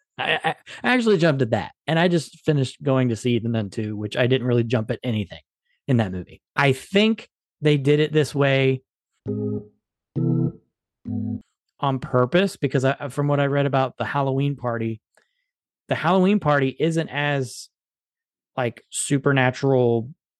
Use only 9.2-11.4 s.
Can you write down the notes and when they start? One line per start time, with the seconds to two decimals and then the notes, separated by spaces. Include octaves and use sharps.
9.26 A2 G#3 C4 G#4
10.16 C3 E3 B3 E4 A4
11.05 G#2 G#3 B3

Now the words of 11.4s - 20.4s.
on purpose because I, uh, from what I read about the Halloween party, the Halloween party isn't as like supernatural